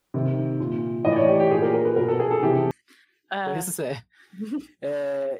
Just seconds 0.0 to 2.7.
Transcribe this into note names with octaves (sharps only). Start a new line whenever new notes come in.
C3 D#3
A#2
A2 E3 D#5
D5
C#5
G4
G4
A#2 G#4
A#4
A#4
B4
B2 A#4
A4
G#4
A4
C3 E3 G4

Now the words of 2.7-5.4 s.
É. Pois é. é.